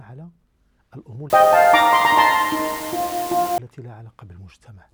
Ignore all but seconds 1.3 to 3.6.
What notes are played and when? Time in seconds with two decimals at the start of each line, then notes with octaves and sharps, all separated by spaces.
1.33 C5 D#5 G5
1.53 F5 A5
1.73 D#4 A#5 D6
1.93 C6
2.05 A#5
2.12 D#4
2.18 A5 C6
2.52 D#4
2.93 F4
3.31 F4